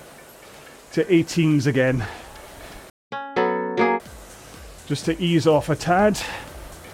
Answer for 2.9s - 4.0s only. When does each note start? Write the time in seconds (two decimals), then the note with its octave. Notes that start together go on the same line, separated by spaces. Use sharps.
3.12 C#4
3.36 F#3 B3 A4
3.77 F#3 A#3 G#4